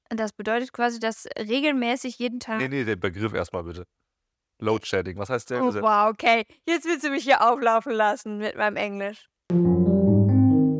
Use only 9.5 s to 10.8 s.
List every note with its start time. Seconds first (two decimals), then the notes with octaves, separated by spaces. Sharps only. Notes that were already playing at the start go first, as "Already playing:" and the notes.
Already playing: F3
9.65 F#2
9.86 G3
10.07 G#2
10.29 C4
10.50 D#3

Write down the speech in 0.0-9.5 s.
Das bedeutet quasi, dass regelmäßig jeden Tag. Nee, nee, den Begriff erstmal bitte. Load Shedding, was heißt der? Oh, wow, okay. Jetzt willst du mich hier auflaufen lassen mit meinem Englisch.